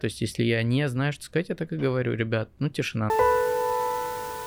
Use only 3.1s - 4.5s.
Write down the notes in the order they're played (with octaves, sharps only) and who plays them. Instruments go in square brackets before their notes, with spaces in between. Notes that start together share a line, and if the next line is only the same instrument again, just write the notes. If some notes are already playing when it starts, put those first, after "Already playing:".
Already playing: [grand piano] A4 A5
B4 B5